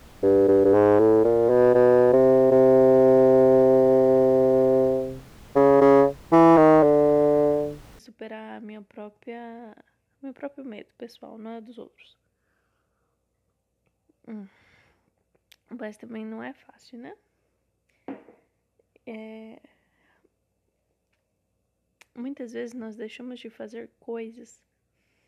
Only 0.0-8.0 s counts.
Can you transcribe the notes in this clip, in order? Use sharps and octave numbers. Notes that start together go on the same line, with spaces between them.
G2
G2
G2
G#2
A2
A#2
B2
B2
C3
C3
C#3
C#3
E3
D#3
D3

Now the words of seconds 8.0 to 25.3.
superar a minha própria meu próprio medo pessoal, não é dos outros. Hum. Mas também não é fácil, né? É... Muitas vezes nós deixamos de fazer coisas